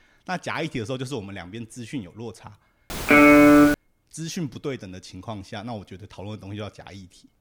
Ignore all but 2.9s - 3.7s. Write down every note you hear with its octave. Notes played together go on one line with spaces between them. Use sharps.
D3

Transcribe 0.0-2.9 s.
那假议题的时候，就是我们两边资讯有落差、